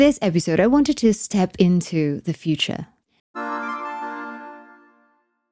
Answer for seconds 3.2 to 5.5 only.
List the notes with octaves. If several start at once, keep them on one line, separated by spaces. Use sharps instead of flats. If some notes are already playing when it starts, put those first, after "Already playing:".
A#3 D4 F4 E6
E6
D6
C6
A5
A#3 D4 F4